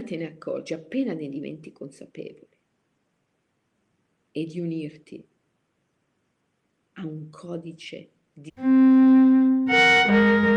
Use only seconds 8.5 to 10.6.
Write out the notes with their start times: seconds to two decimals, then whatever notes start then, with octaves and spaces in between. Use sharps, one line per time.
8.62 C4
9.68 A#4 F#5
10.08 G#3 A#4